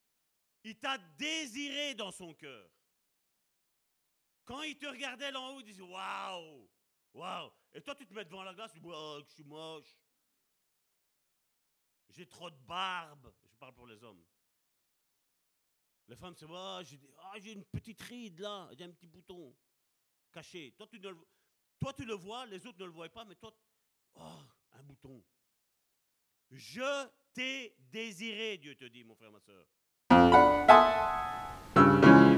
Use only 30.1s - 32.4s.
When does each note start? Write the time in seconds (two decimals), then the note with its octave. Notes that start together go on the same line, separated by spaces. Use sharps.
30.11 F2
30.32 D4 F#5 B5
30.68 E5 F#5 G#5 A5 C6 D#6
31.76 G2 C#3 E6
32.02 C#3 E3 F3 G#3 C#4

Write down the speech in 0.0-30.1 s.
Il t'a désiré dans son cœur. Quand il te regardait là haut, il disait Waouh, waouh. Et toi, tu te mets devant la glace, tu dis oh, je suis moche. J'ai trop de barbe. Je parle pour les hommes. Les femmes, c'est oh, j'ai une petite ride là, j'ai un petit bouton caché. Toi tu, ne, toi, tu le vois, les autres ne le voient pas, mais toi, oh, un bouton. Je t'ai désiré, Dieu te dit, mon frère, ma soeur.